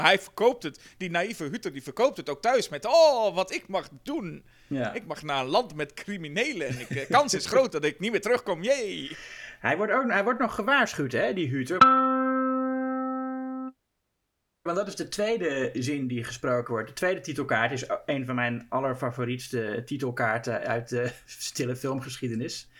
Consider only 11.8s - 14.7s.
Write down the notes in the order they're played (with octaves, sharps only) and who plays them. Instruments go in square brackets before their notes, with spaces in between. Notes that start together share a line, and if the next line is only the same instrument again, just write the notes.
[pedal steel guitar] C4 E6